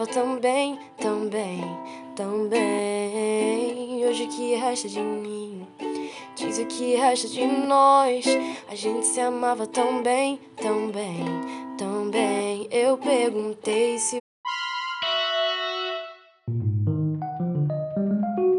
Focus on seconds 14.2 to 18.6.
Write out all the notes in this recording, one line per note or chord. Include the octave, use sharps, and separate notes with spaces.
B5 C6 F6
F#4 E5
A#2
G#2
D#3
F#5
F3
D3
D#5
G3
G#3
F5
F#4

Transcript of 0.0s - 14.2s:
também, também, também. Hoje o que resta de mim? Diz o que resta de nós. A gente se amava tão bem, tão bem, tão bem. Eu perguntei se